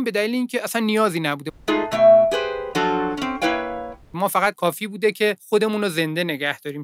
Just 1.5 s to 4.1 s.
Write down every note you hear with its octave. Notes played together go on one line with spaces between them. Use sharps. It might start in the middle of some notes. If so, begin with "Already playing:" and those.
G#3 A3 D#4 F4 G#4
B2 A3 E5 G5
G4 G#4 B4 C5
F3 F#3 D4 F4 F#4 A4
C4 C#4
A#3 E4 B4 C#5 F5 G5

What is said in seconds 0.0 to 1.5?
به دلیل اینکه اصلا نیازی نبوده.